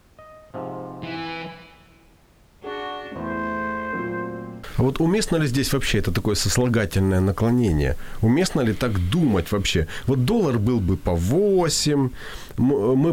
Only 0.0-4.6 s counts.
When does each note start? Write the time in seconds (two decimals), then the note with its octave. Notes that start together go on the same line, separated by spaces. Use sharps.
0.19 D#5
0.54 G#2 C3 F3
1.03 E3
2.64 D4 F#4 G#4
3.15 E2 A3 E4 C5
3.93 A#2 F#3 C4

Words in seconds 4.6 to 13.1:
А вот уместно ли здесь вообще это такое сослагательное наклонение? Уместно ли так думать вообще? Вот доллар был бы по 8, мы